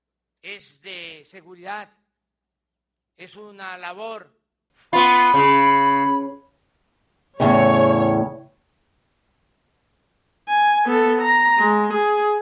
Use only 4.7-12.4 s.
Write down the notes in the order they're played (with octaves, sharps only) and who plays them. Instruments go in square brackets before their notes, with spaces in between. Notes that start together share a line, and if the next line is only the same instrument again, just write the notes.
[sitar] B3 F4 [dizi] B5
[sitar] C#3
[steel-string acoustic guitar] E2 A2 C#3 [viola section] C#5
[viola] G#5
B3 A4
A#5
G#3
G#4